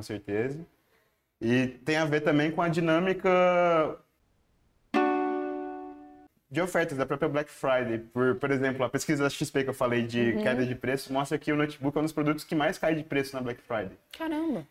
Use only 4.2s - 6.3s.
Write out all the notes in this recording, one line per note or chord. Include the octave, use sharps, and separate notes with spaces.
D4 F#4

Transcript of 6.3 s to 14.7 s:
de ofertas da própria Black Friday. Por, por exemplo, a pesquisa da XP que eu falei de Uhum. queda de preço mostra que o notebook é um dos produtos que mais cai de preço na Black Friday. Caramba.